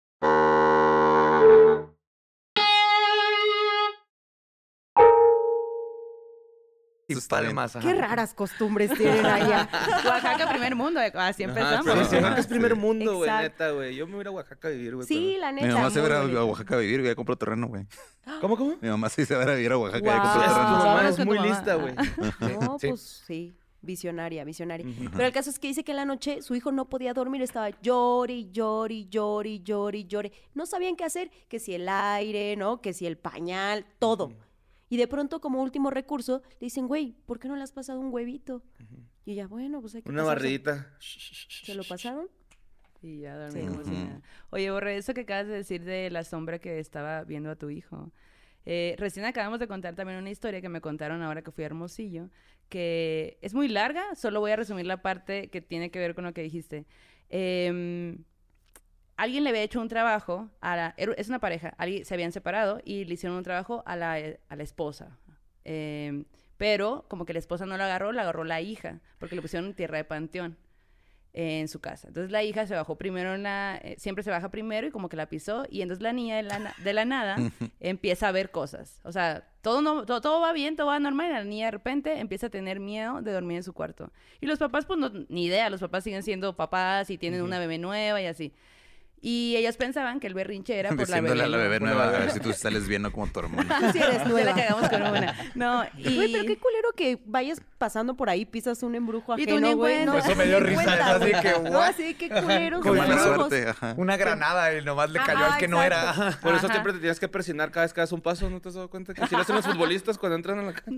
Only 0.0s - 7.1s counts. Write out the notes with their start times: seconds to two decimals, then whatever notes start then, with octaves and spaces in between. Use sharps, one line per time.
0.23 D#2
1.41 A4
2.57 G#4
4.97 A4 A#4 C#5 G#5 A#5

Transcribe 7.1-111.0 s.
y palmas? Ajá. Qué raras costumbres tienen allá. Oaxaca, primer mundo. Así Ajá, empezamos. sí, Sí, sí. Oaxaca es primer mundo, güey, Exacto. neta, güey. Yo me voy a ir a Oaxaca a vivir, güey. Sí, pero- la neta. Mi mamá se va a ir bonito. a Oaxaca a vivir, ya compró terreno, güey. ¿Cómo, cómo? Mi mamá sí se va a ir a vivir a Oaxaca, Guau. compró Es tu terreno. mamá es muy lista, güey. No, pues sí. Visionaria, visionaria. Pero el caso es que dice que en la noche su hijo no podía dormir, estaba llori, llori, llori, llori, llori. No sabían qué hacer, que si el aire, ¿no? Que si el pañal, todo. Y de pronto, como último recurso, le dicen, güey, ¿por qué no le has pasado un huevito? Y ella, bueno, pues hay que Una pasárselo". barridita. ¿Se lo pasaron? Y ya nada. Oye, Borre, eso que acabas de decir de la sombra que estaba viendo a tu hijo. Eh, recién acabamos de contar también una historia que me contaron ahora que fui a Hermosillo, que es muy larga, solo voy a resumir la parte que tiene que ver con lo que dijiste. Em, alguien le había hecho un trabajo, a la, es una pareja, alguien, se habían separado y le hicieron un trabajo a la, a la esposa. Em, pero como que la esposa no la agarró, la agarró la hija, porque le pusieron tierra de panteón en su casa. Entonces la hija se bajó primero en la... eh, siempre se baja primero y como que la pisó y entonces la niña de la, na- de la nada empieza a ver cosas. O sea, todo, no, todo, todo va bien, todo va normal y la niña de repente empieza a tener miedo de dormir en su cuarto. Y los papás pues no, ni idea, los papás siguen siendo papás y tienen una bebé nueva y así. Y ellos pensaban que el berrinche era por la bebé. a la bebé nueva. nueva, a ver si tú sales bien o como tu hermana. Sí eres Ya la nueva. cagamos con una. No, y... Güey, pero qué culero que vayas pasando por ahí, pisas un embrujo Y tú ajeno, ni güey. No, Eso me dio risa, cuenta, así güey. que, No, what? así que culeros Con mala suerte, ajá. Una granada y nomás le Ajá, cayó al que no era. exacto. Por eso Ajá. siempre te tienes que presionar cada vez que das un paso, ¿no te has dado cuenta? Que si lo hacen los futbolistas cuando entran a la cancha.